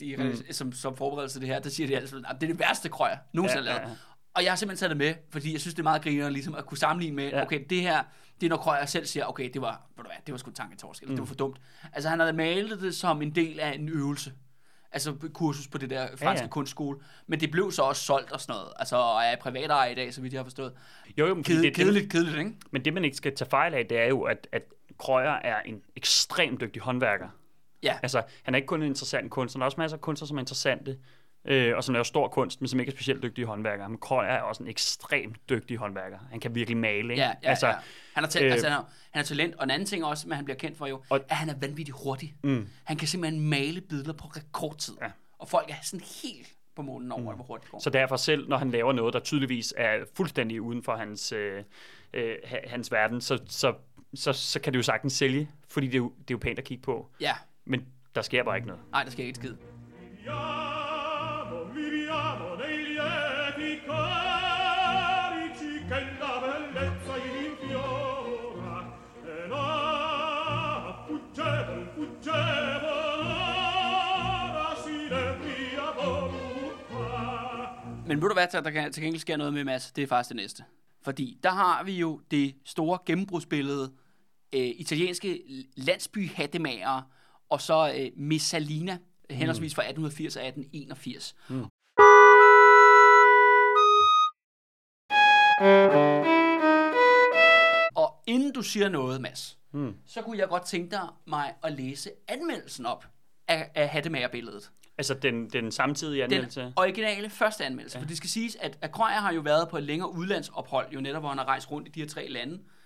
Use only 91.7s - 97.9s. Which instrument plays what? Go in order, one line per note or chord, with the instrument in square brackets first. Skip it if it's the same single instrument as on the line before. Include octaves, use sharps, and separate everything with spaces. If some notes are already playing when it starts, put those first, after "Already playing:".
[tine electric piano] G#4 [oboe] B4 [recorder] D6
[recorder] E6
D#6
[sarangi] G#5
G3
D3
E4
D#4
B4
E5